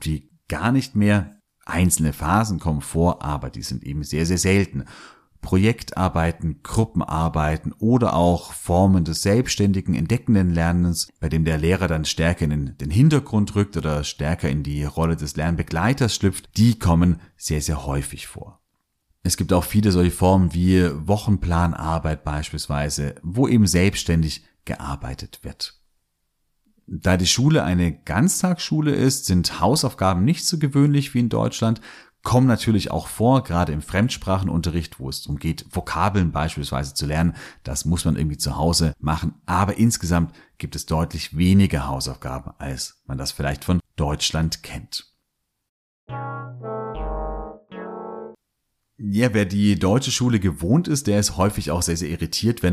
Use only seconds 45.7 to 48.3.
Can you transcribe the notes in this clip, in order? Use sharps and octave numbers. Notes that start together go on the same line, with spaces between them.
B2 D#3 G#3 C#4
E2 C3 A3
G1 A2 D#3 G#3
G#1 F#3 A3